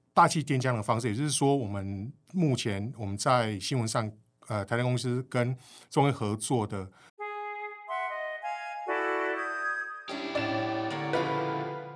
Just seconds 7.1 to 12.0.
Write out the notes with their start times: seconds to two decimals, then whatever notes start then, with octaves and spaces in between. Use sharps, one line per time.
7.18 G#4
7.89 E5 F#5 C6
8.09 D#5
8.42 F5 G#5
8.87 E4 F#4 A4 D5
9.36 D#6 G6 G#6
10.09 G3 C#4 D4 E4 G4
10.35 A2 C#4 D5 E7
10.90 A2 D3 A#3 C#5
11.13 A#2 C#3 F3 F4 B4